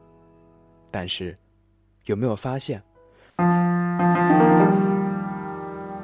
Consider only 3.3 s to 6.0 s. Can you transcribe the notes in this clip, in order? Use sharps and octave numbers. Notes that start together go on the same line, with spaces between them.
F3
F3
F3
D#3
A#3
F3
G3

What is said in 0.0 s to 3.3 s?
但是，有没有发现，